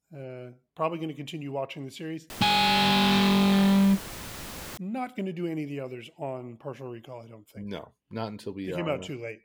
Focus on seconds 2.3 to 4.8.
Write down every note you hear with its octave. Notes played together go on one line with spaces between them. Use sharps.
G3 G#5